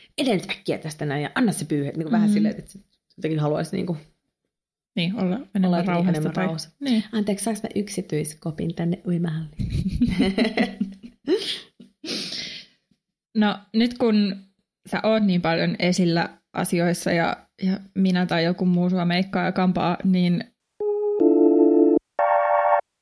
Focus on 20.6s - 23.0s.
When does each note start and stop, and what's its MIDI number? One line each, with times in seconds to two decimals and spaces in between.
20.80 21.19 68
21.20 21.97 62
21.20 21.97 64
21.20 21.97 65
21.20 21.97 69
22.19 22.79 74
22.19 22.79 77
22.19 22.79 79
22.19 22.79 81
22.19 22.79 82
22.19 22.79 85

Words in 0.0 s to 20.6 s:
edellyt äkkiä tästä näin ja anna se pyyhe, niin kuin mm. vähän silleen, että jotenkin haluaisi niin kuin, niin, olla enemmän olla rauhasta. Enemmän tai... rauhassa. Niin. Anteeksi, saanko mä yksityiskopin tänne uimahalliin? no nyt kun sä oot niin paljon esillä asioissa ja, ja minä tai joku muu sua meikkaa ja kampaa, niin